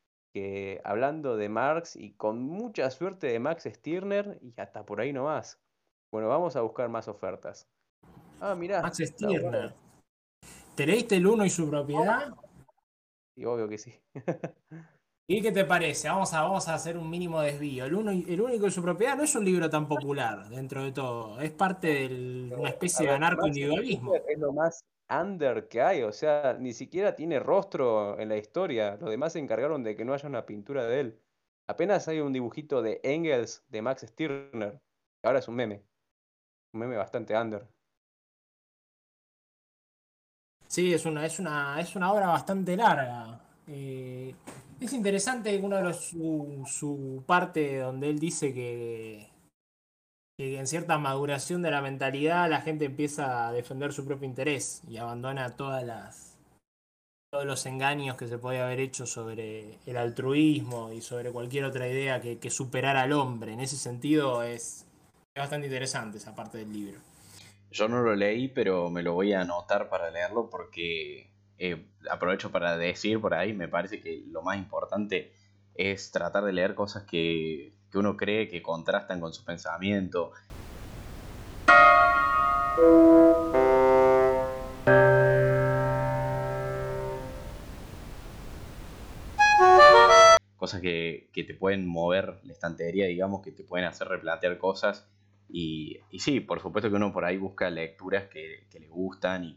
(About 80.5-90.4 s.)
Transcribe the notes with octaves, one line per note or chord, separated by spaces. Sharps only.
D#5 F5 C#6
E4 B4
C3
C3 D5 G6 G#6
G#5
F#4
D5
A#4
E5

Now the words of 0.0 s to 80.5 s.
que hablando de Marx y con mucha suerte de Max Stirner y hasta por ahí no más. Bueno, vamos a buscar más ofertas. Ah, mirá. Max Stirner. ¿Te leíste el uno y su propiedad? Sí, obvio que sí. ¿Y qué te parece? Vamos a, vamos a hacer un mínimo desvío. El, uno, el único y su propiedad no es un libro tan popular dentro de todo. Es parte de una especie de anarco-individualismo. Es lo más under que hay, o sea, ni siquiera tiene rostro en la historia. Los demás se encargaron de que no haya una pintura de él. Apenas hay un dibujito de Engels de Max Stirner. Ahora es un meme. Un meme bastante under. Sí, es una, es una, es una obra bastante larga. Eh, es interesante uno de los, su, parte donde él dice que, que, en cierta maduración de la mentalidad la gente empieza a defender su propio interés y abandona todas las todos los engaños que se podía haber hecho sobre el altruismo y sobre cualquier otra idea que, que superara al hombre. En ese sentido es, es bastante interesante esa parte del libro. Yo no lo leí, pero me lo voy a anotar para leerlo porque eh, aprovecho para decir por ahí, me parece que lo más importante es tratar de leer cosas que, uno cree que contrastan con su pensamiento,